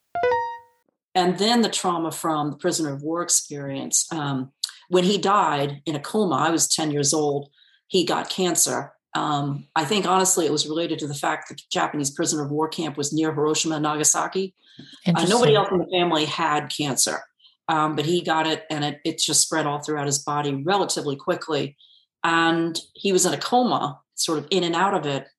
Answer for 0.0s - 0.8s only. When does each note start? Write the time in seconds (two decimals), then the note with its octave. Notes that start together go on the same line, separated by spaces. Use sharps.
0.15 F5
0.23 B4
0.31 A#5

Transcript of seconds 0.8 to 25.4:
and then the trauma from the prisoner of war experience. Um, when he died in a coma, I was 10 years old, he got cancer. Um, I think honestly, it was related to the fact that the Japanese prisoner of war camp was near Hiroshima and Nagasaki. Uh, nobody else in the family had cancer um, but he got it and it, it just spread all throughout his body relatively quickly. And he was in a coma, sort of in and out of it.